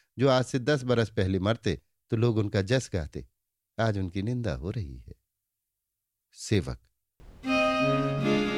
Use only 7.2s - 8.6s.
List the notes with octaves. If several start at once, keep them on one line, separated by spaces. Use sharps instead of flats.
C4 D#5
C#3
G#3 D4 F4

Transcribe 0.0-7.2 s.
जो आज से दस बरस पहले मरते तो लोग उनका जस गाते। आज उनकी निंदा हो रही है। सेवक,